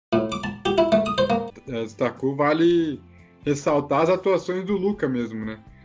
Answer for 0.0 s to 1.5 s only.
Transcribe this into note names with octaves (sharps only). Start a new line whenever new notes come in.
A2
D6
A5
G4
E4
A3
D#6
C5
A#3